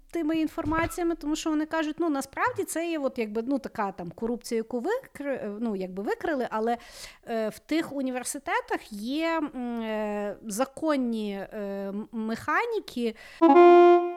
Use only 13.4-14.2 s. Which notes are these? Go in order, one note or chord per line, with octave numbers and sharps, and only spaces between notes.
E4
C#4
F4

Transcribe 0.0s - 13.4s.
тими інформаціями, тому що вони кажуть, ну насправді це є от якби ну така там корупція, яку викри, ну, якби викрили, але е, в тих університетах є е, законні е, механіки